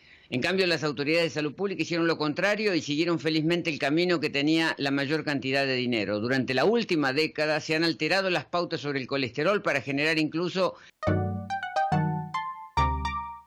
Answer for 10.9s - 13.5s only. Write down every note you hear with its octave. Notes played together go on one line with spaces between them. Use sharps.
D#5
G2 D#3 F#3 A3 D5 F#5
G5
F#5
D#5 G5
G2 D#3 F#3 F#5 A5
A5 C6
D2 C3 G3 A#5 D6
A#5 D6